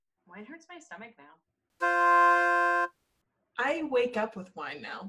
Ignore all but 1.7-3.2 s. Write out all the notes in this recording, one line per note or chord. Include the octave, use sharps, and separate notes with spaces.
F4 C5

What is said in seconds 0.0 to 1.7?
wine hurts my stomach now